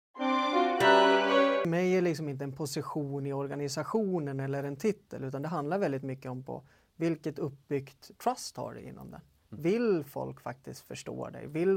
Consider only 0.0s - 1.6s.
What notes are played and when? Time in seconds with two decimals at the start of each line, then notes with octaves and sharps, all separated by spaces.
0.19 C4 D4 C6 D6
0.52 F4 F#4
0.80 G3 C#4 G4 B4 E5 A#5 F#6
1.28 C#5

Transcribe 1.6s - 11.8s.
mig är liksom inte en position i organisationen eller en titel utan det handlar väldigt mycket om på vilket uppbyggt trust har du inom den. Mm. Vill folk faktiskt förstå dig? Vill